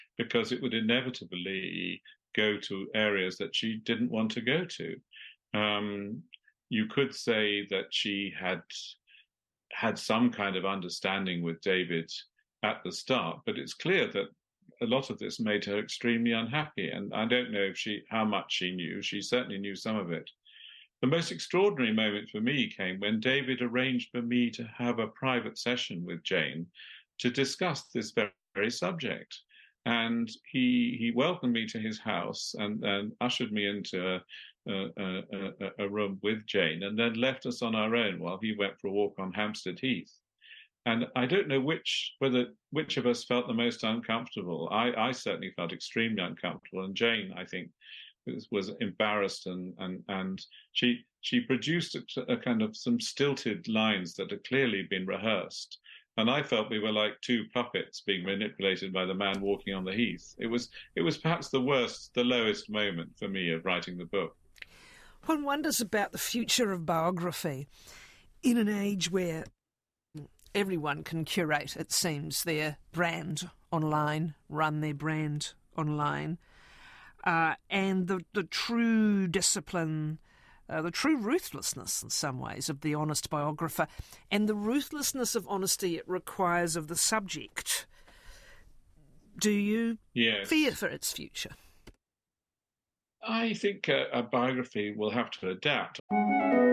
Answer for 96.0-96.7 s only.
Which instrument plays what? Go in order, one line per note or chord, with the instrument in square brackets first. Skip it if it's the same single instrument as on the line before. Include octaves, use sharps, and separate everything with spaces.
[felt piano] G#3 [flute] F#5
[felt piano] C#4 [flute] F#5
[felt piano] C#4 [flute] E5
[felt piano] B3 [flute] D#5